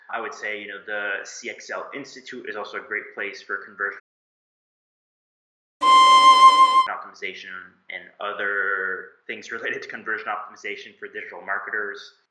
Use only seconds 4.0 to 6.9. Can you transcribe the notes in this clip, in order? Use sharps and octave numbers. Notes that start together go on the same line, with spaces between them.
C6